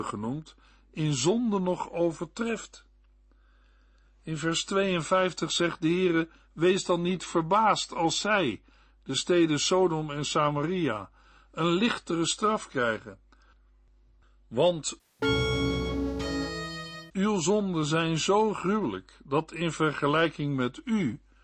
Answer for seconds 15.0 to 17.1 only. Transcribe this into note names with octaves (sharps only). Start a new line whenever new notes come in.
C2 F2 B2 C#4 A4 C#6 F6
E3 D#5